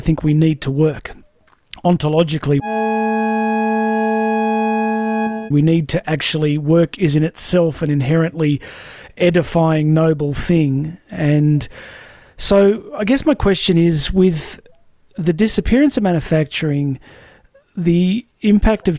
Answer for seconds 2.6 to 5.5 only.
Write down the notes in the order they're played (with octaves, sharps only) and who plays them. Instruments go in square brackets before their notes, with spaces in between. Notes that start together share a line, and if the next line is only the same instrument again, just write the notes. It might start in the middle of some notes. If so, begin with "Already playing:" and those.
[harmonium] A3 G#5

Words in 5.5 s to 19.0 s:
we need to actually work is in itself an inherently edifying, noble thing. And so, I guess my question is with the disappearance of manufacturing, the impact of